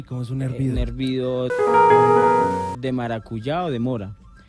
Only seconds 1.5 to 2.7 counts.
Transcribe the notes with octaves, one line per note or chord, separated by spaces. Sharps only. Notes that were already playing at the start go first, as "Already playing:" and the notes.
Already playing: B4
G#4
A#3
A#4
B2 G#4
A#4
A#3 B4
A#4
F#2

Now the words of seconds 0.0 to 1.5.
cómo es un Eh, hervido? un hervido